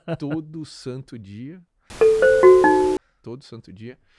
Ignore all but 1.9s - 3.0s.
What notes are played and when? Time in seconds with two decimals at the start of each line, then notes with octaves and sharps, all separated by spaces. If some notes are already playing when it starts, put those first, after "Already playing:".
2.01 A4
2.22 C5
2.43 F#4
2.64 D#4